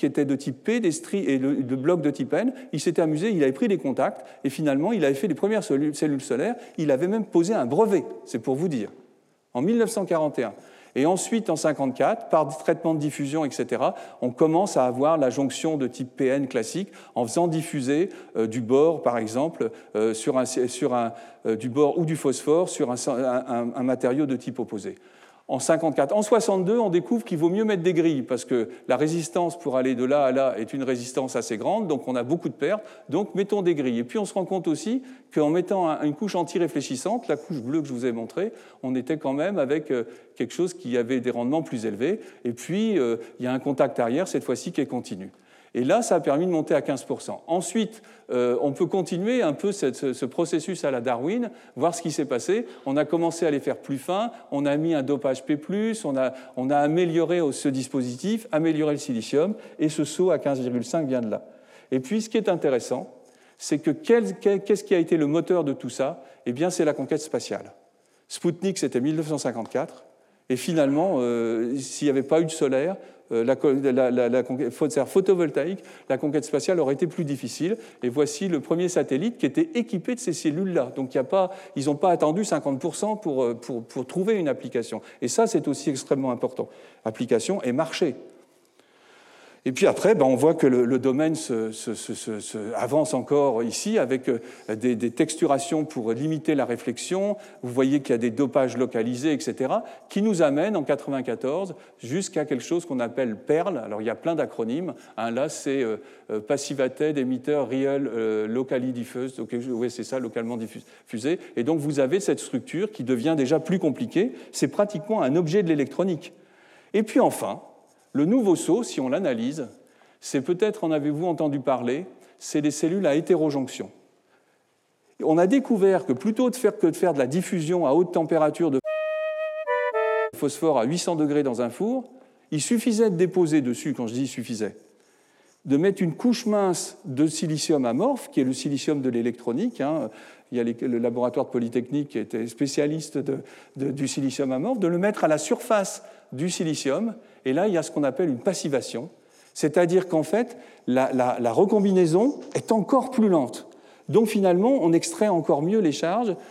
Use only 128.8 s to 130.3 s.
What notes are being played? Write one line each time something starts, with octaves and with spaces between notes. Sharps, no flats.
D#5
B4 D5 B5
A4 D#5 E5